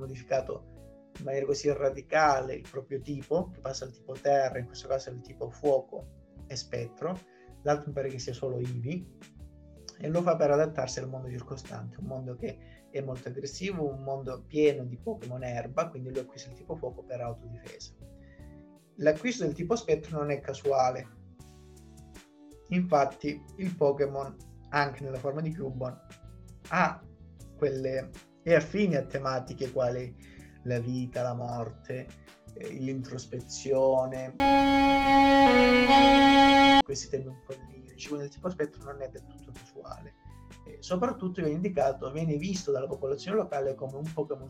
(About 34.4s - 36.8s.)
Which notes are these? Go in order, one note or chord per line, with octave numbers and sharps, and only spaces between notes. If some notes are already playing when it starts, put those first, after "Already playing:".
Already playing: C#4
C#4
B3
C#4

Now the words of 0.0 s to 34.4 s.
modificato in maniera così radicale il proprio tipo, che passa al tipo terra, in questo caso al tipo fuoco e spettro, l'altro mi pare che sia solo Eevee, e lo fa per adattarsi al mondo circostante, un mondo che è molto aggressivo, un mondo pieno di Pokémon erba, quindi lui acquista il tipo fuoco per autodifesa. L'acquisto del tipo spettro non è casuale, infatti il Pokémon, anche nella forma di Cubone, ha quelle è affine a tematiche quali la vita, la morte, eh, l'introspezione,